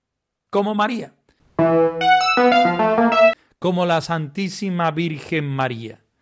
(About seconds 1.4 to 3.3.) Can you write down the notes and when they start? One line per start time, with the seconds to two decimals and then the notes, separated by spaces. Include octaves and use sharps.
1.59 E3
2.01 F#5
2.21 E6
2.37 B3
2.52 F5
2.65 F3
2.79 A3
2.98 A#3
3.12 E5